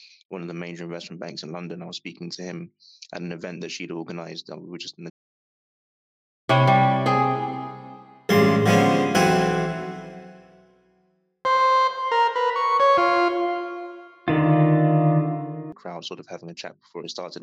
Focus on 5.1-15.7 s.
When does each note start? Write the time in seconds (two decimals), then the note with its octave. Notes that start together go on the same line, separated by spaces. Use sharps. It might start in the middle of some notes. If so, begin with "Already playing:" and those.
6.49 C3 E4 C#5 G5
6.67 G3
7.06 C4 G#4
8.29 A1 G2 C#3 G#3 C6
8.66 D3 F3 G#3 B3 C#4
9.15 B1 E3 C4 E4 F#5 G#5
11.45 C5
12.11 A#4
12.36 B4
12.56 C#6
12.80 C#5
12.97 F4
14.28 D3 D#3 F4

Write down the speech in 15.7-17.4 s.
crowd, sort of having a chat before it started.